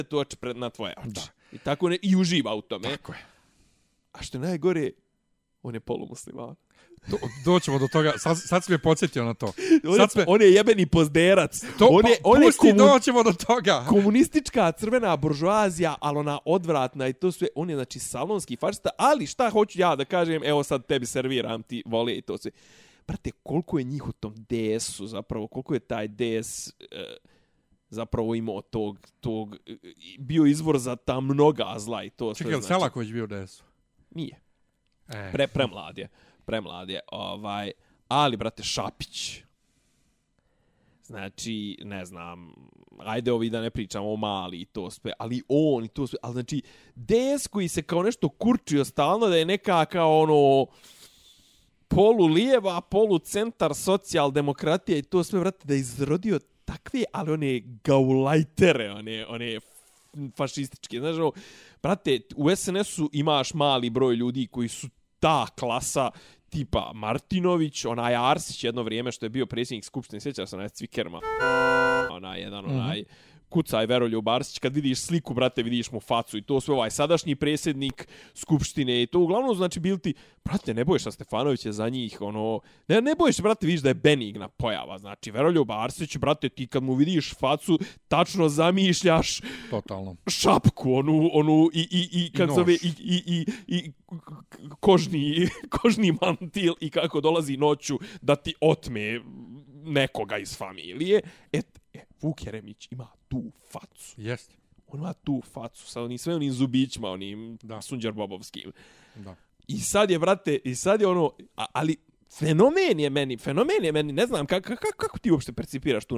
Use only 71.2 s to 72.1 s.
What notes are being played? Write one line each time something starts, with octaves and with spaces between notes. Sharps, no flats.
A4
C3 B4 F6